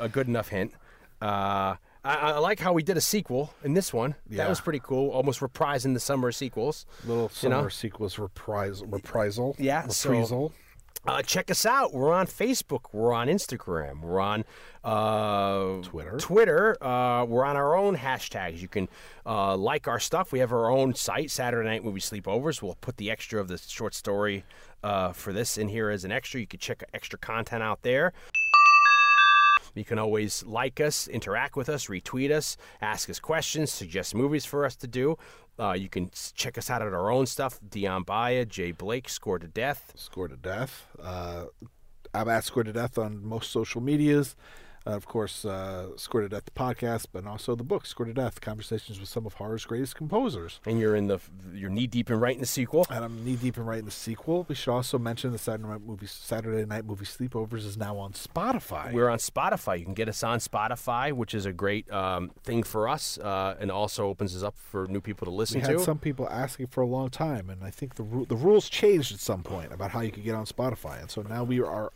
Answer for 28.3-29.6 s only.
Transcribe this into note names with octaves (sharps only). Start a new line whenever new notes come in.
E7
D6
E7
G#6
G6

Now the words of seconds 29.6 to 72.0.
You can always like us, interact with us, retweet us, ask us questions, suggest movies for us to do. Uh, you can check us out at our own stuff. Dion Baia, Jay Blake, Score to Death. Score to Death. Uh, I'm at Score to Death on most social medias. Uh, of course, uh, Score to Death, the podcast, but also the book, Score to Death Conversations with Some of Horror's Greatest Composers. And you're in the you're knee deep in writing the sequel. And I'm knee deep in writing the sequel. We should also mention the Saturday Night Movie, Saturday Night Movie Sleepovers is now on Spotify. We're on Spotify. You can get us on Spotify, which is a great um, thing for us, uh, and also opens us up for new people to listen we had to. some people asking for a long time, and I think the ru- the rules changed at some point about how you could get on Spotify, and so now we are